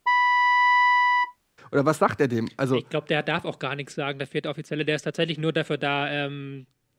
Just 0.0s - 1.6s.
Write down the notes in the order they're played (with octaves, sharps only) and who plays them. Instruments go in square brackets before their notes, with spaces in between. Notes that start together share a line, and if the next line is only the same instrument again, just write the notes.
[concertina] B5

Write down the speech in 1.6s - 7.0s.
Oder was sagt er dem? Also, Ich glaube, der darf auch gar nichts sagen, der vierte Offizielle. Der ist tatsächlich nur dafür da, ähm,